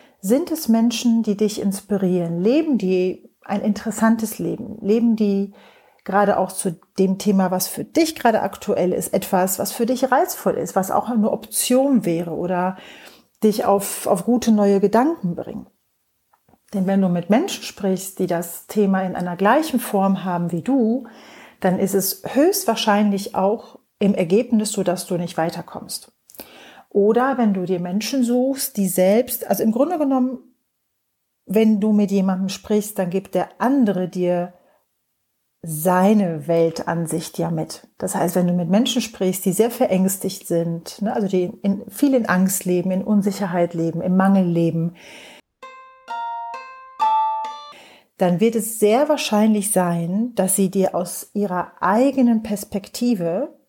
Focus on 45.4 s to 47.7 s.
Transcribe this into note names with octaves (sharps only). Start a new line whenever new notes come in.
C5
F5 A#5
C5
E5 A5 D6
D5